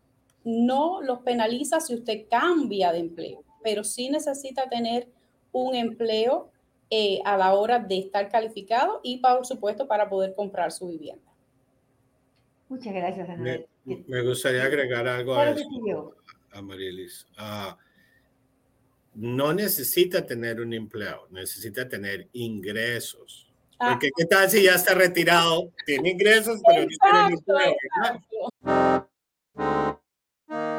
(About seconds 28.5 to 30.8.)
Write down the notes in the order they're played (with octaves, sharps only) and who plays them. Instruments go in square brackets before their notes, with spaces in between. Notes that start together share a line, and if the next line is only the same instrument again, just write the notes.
[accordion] F2 C3 G3 C4 D#4
D2 D3 G#3 C4 D#4
D#3 A#3 D#4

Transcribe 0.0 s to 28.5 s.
no los penaliza si usted cambia de empleo, pero sí necesita tener un empleo eh, a la hora de estar calificado y, por supuesto, para poder comprar su vivienda. Muchas gracias, Ana. Me, gustaría agregar algo a, eso, a Marilis. Ah, no necesita tener un empleo, necesita tener ingresos. Ah. Porque qué tal si ya está retirado, tiene ingresos, pero no tiene empleo.